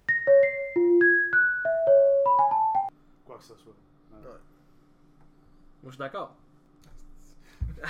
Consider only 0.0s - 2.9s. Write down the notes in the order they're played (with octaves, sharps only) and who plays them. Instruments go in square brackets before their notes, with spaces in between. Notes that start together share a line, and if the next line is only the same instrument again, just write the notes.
[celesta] A#6
C#5
C7
F4
G#6
F#6
E5
C#5
B5
G#5
A5
G5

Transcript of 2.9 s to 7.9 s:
Quoi que ce soit. Ouais. Ouais. Moi, je suis d'accord.